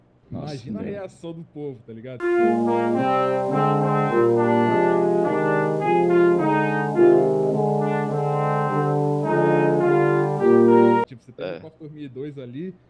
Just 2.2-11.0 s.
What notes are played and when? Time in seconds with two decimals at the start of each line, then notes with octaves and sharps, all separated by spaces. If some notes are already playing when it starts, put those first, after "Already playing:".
Already playing: F4
2.37 A#2 G#3
2.66 A#3
2.94 C3 G3 C4
3.51 D3 G#3 C4
3.81 C4
4.09 A#2 G3
4.37 D4
4.66 C3 F3 G#3
5.23 C3 D#3 G#3 D4
5.81 C3 F3 G#3 G#4
6.09 F4
6.38 D3 G#3 D#4
6.95 C3 D#3 G#3 F4
7.52 D3 G#3
7.81 D4
8.09 D3 G#3 C4
8.66 D3 G3
9.24 D3 F3 G#3 D#4
9.80 D3 G3 F4
10.38 A#2 G3 G4
10.67 A#4